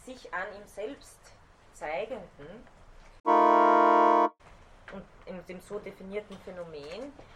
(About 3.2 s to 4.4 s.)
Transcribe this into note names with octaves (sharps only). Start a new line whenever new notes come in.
A3 D#4 F4 A#4 B5 C#6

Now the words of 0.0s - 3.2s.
sich an ihm selbst zeigenden